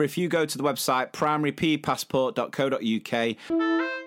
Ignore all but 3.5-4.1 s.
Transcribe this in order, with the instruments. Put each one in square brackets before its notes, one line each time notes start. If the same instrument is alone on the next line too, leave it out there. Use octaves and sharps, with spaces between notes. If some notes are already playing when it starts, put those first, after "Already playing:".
Already playing: [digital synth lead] E4
[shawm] A4
C5